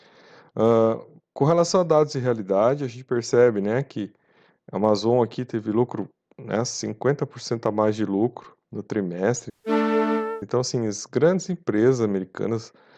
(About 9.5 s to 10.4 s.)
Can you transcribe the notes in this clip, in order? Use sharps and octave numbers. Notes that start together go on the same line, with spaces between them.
A3 D4 A4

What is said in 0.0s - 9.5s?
Uh, com relação a dados e realidade, a gente percebe, né? Que a Amazon aqui teve lucro né, 50% a mais de lucro no trimestre.